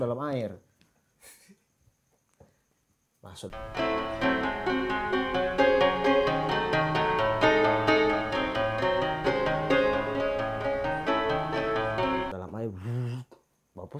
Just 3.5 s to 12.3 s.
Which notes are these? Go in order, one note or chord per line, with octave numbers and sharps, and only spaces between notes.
A2
F#3 A3 C4 E4
A2
F#3 A3 C4 E4
G#3
C4 F#4
G#3
C4 F#4
F#3
C#4 G#4 C5
F#3
C#4 G#4 C5
D#3
F#3 A3
D#3
F#3 A3
A2
G#3 D#4 A4
A2
G#3 D#4 A4
A2
F#3 C4
A2
F#3 C4
D#3
G#3 C#4 G#4 C5
D#3
G#3 C#4 G#4 C5
A2
C#4
G#3
A2
G#3 C#4
D#3
A3 C#4 E4 A4
D#3
A3 C#4 E4 A4
A2
F#3 C4